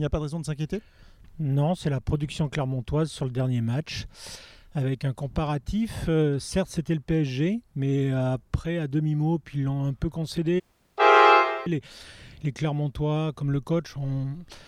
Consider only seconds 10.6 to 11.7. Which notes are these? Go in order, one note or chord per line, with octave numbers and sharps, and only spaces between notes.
F4 G4 G#4 A#4 C5 E5